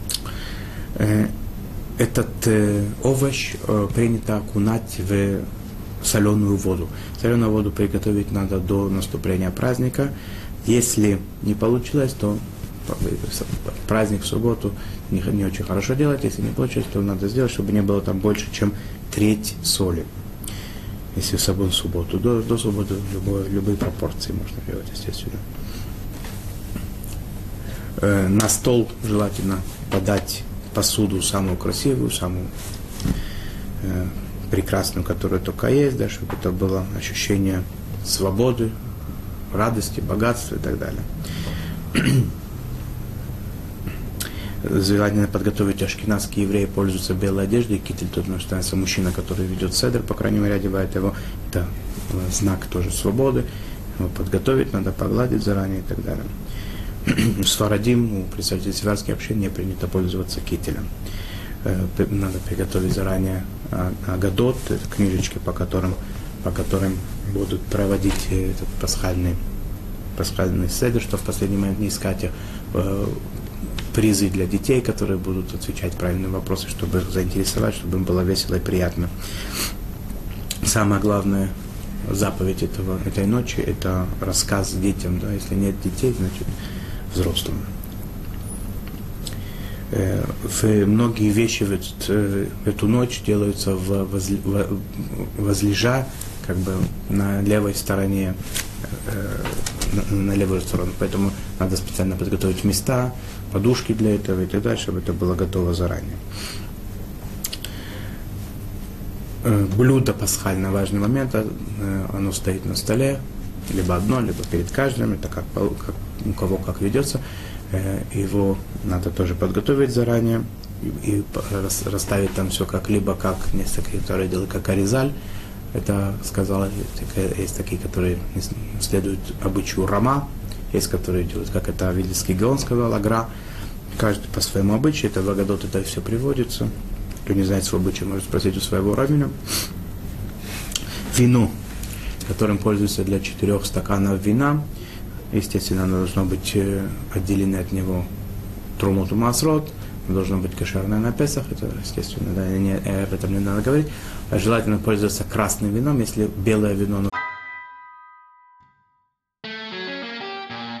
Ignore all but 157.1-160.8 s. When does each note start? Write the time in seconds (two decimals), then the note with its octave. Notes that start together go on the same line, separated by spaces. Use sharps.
157.12 B5 D#6 G6 B6
159.44 A3
159.71 F#3
159.87 C#4
160.03 A#3
160.21 G4
160.50 A#2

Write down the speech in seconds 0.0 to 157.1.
Этот овощ принято окунать в соленую воду. Соленую воду приготовить надо до наступления праздника. Если не получилось, то праздник в субботу не, не очень хорошо делать. Если не получилось, то надо сделать, чтобы не было там больше, чем треть соли. Если в субботу. До, до субботы любой, любые пропорции можно делать, естественно. Э, на стол желательно подать посуду самую красивую, самую э, прекрасную, которая только есть, да, чтобы это было ощущение свободы, радости, богатства и так далее. Желательно подготовить ашкенадские евреи пользуются белой одеждой, китель тут нуждается мужчина, который ведет седр, по крайней мере, одевает его. Это э, знак тоже свободы. Его подготовить надо, погладить заранее и так далее. С Фарадим у представителей северской общины не принято пользоваться кителем. Э, надо приготовить заранее Агадот, это книжечки, по которым, по которым будут проводить этот пасхальный, пасхальный седр, что в последний момент не искать э, призы для детей, которые будут отвечать правильные вопросы, чтобы их заинтересовать, чтобы им было весело и приятно. Самое главное заповедь этого, этой ночи– это рассказ детям. Да? Если нет детей, значит взрослым. Э, многие вещи в, этот, э, в эту ночь делаются в, возле, возлежа как бы на левой стороне, э, на левую сторону. Поэтому надо специально подготовить места, подушки для этого и так далее, чтобы это было готово заранее. Блюдо пасхальное, важный момент, оно стоит на столе, либо одно, либо перед каждым, это как, как у кого как ведется. Э, его надо тоже подготовить заранее и расставить там все как либо как несколько, которые делают как аризаль, это сказала, есть такие, которые следуют обычаю Рама, есть, которые делают, как это Вильский Гаон сказал, Агра, каждый по своему обычаю, это в Агадот это все приводится, кто не знает свой обычай, может спросить у своего равина. Вино, которым пользуются для четырех стаканов вина, Естественно, оно должно быть э, отделено от него трумот и масрот, должно быть кошерное на Песах, это естественно, да, не, э, об этом не надо говорить. А желательно пользоваться красным вином, если белое вино оно